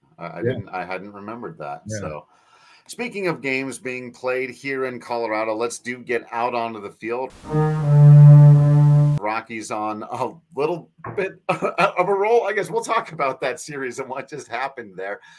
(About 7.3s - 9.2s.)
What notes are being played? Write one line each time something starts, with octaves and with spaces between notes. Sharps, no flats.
D#3
D3
D3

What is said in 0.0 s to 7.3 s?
I, I yeah. didn't I hadn't remembered that. Yeah. So speaking of games being played here in Colorado, let's do get out onto the field.